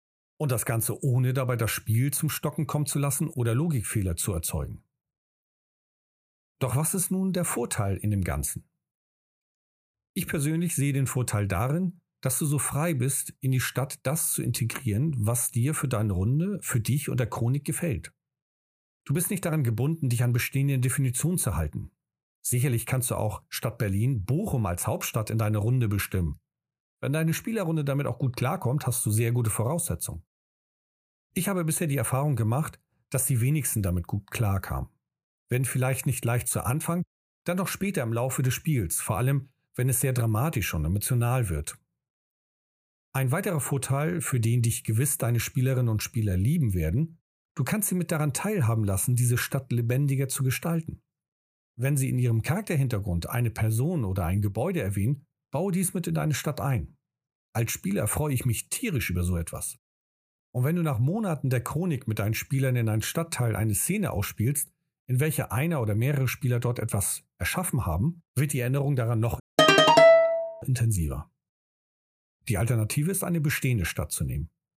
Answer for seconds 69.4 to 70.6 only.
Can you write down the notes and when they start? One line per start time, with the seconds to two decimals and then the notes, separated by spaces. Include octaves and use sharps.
69.59 D#5
69.68 G4
69.78 D#5
69.87 A#5
69.97 E5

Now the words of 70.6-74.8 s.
intensiver. Die Alternative ist, eine bestehende Stadt zu nehmen.